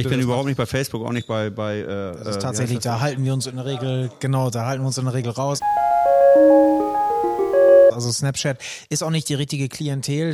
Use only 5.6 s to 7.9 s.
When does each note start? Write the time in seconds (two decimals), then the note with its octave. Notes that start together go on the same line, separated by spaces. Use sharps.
5.62 G#5
5.77 F5
5.91 F5
6.06 C#5
6.21 C#5
6.35 D#4
6.50 G#5
6.65 G#5
6.80 G#4
6.95 G#5
7.10 A#4
7.24 F4
7.39 G4
7.54 C#5
7.68 C#5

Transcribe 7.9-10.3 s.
Also Snapchat ist auch nicht die richtige Klientel.